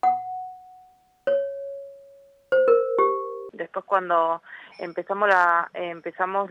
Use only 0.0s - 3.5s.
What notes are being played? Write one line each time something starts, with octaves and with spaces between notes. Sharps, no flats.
F#5
C#5
C5
A#4
G4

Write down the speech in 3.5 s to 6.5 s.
después cuando empezamos la, empezamos